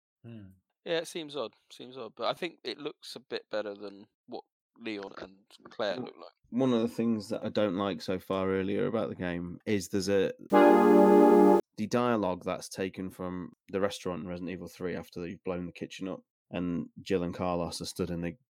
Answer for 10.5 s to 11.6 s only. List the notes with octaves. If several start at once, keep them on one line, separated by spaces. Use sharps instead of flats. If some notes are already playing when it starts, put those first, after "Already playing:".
G3 A#3 D4 F4 G#4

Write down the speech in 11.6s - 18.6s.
the dialogue that's taken from the restaurant in Resident Evil 3 after they've blown the kitchen up and Jill and Carlos are stood in the